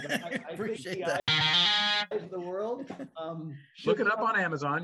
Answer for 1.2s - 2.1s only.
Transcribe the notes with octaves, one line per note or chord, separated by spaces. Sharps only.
D#3
D#3
F3
G#3